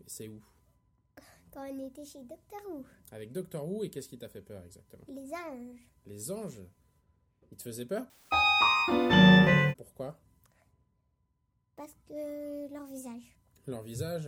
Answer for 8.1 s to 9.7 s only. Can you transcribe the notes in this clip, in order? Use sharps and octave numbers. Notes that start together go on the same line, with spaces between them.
G5 G#5 D#6
A#5 C6 D6
B3 D4 F4
G#1 F#3 A#3 A5 F#7
D3 B4 C5